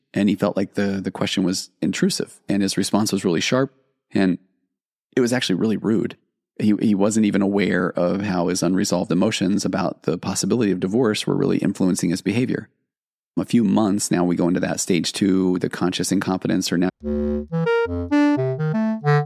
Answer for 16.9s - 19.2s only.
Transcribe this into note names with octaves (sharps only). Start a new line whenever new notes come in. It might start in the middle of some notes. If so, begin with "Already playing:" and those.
D2
E3
A#4
F2
D4
C3
D#3
A3
D3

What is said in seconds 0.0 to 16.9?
And he felt like the the question was intrusive, and his response was really sharp, and it was actually really rude. He he wasn't even aware of how his unresolved emotions about the possibility of divorce were really influencing his behavior. A few months now, we go into that stage two, the conscious incompetence, or now